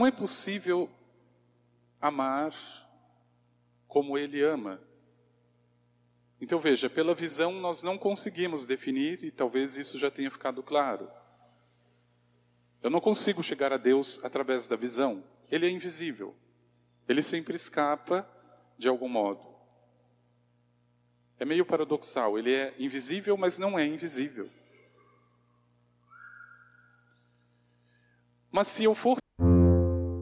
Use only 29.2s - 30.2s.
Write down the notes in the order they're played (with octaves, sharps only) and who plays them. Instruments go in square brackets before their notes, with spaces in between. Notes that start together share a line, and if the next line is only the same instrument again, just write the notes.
[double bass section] F2